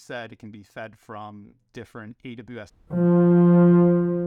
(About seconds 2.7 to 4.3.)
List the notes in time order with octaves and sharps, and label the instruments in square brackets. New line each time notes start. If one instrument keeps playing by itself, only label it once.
[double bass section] F3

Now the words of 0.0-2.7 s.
said, it can be fed from different AWS